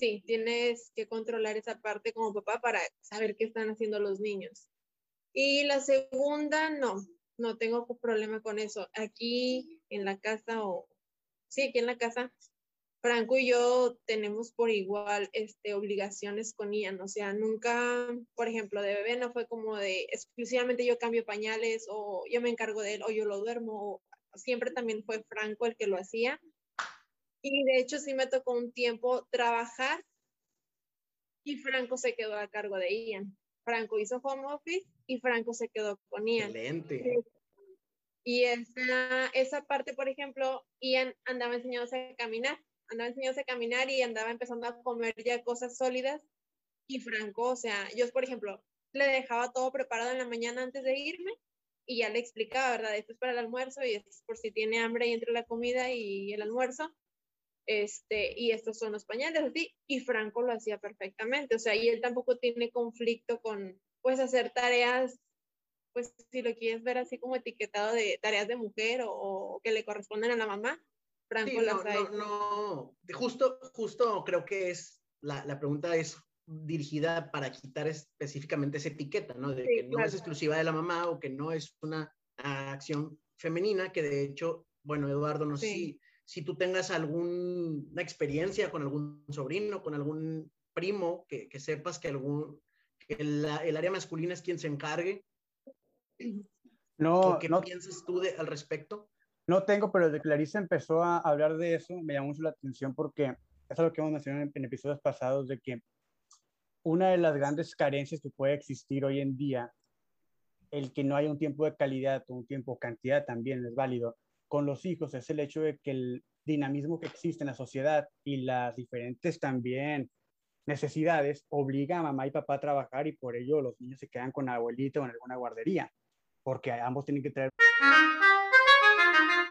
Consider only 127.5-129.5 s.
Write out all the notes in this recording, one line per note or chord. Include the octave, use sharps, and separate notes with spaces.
A#4
C#4
D#4
G4
C5
C#5
G#4
F4
D#4
F4